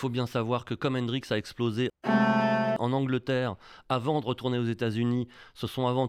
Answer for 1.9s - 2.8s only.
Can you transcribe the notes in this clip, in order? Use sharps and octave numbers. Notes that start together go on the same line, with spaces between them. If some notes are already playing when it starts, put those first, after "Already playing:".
C3 F#3 G#3 A3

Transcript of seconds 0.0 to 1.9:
faut bien savoir que comme Hendrix a explosé